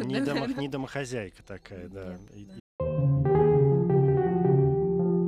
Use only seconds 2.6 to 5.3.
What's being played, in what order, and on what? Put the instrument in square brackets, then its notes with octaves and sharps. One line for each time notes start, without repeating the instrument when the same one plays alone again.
[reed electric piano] D#2 C5
C#3
D#2
G4
D#2 G#4
C#3
F3
C#3 G4
D#2 G4
F#4
F3
C#3 G4
D#2
F3
F3